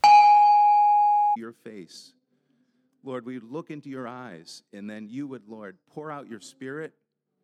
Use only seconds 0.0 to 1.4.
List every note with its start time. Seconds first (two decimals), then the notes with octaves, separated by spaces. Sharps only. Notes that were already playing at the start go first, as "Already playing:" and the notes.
0.04 G#5